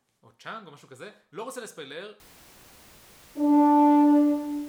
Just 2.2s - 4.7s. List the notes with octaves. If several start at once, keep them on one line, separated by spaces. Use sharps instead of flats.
D4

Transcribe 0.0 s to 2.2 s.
או צ'אנג או משהו כזה, לא רוצה לספיילר,